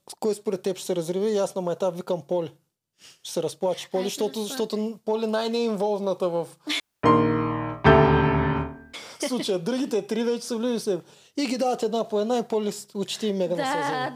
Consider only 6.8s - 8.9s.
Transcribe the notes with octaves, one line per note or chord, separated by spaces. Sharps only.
A#1 D#3 A#3 A#4 C6
D#1 D2 G4 A4 E5 G6